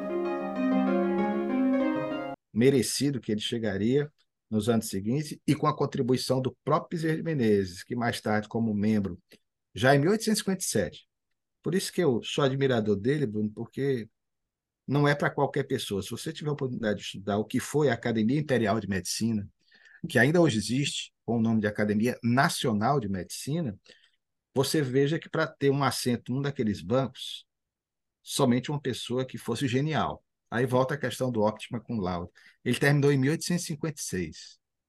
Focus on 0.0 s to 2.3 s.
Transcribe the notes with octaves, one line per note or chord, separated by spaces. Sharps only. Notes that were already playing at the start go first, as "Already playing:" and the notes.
Already playing: G3 C#4 D#5
F4
C#4 D#5
G3
C4 D#5
G3 C5
F4 C#5
C#4
G#3 C#5
F4
C4 C#5
C4
C#5
D#4 C5
C#3 D#5
C#4 F5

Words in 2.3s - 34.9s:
merecido que ele chegaria nos anos seguintes e com a contribuição do próprio Bezerra de Menezes, que mais tarde, como membro, já em 1857. Por isso que eu sou admirador dele, Bruno, porque não é para qualquer pessoa. Se você tiver a oportunidade de estudar o que foi a Academia Imperial de Medicina, que ainda hoje existe, com o nome de Academia Nacional de Medicina, você veja que para ter um assento num daqueles bancos, somente uma pessoa que fosse genial. Aí volta a questão do Optima com laude. Ele terminou em 1856.